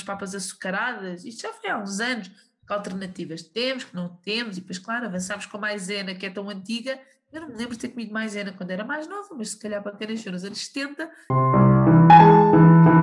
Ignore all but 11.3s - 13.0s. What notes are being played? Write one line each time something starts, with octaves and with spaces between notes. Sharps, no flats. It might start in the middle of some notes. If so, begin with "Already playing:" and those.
Already playing: C3 C6
C2
E3
G#5
G#3 A5
E3
E3